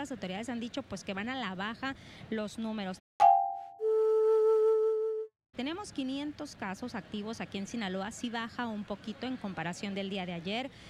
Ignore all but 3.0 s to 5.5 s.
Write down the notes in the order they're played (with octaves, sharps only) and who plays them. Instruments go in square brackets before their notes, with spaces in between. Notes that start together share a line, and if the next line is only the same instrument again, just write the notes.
[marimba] F5 G5 G#5
[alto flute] A4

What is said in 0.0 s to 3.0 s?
las autoridades han dicho pues que van a la baja los números.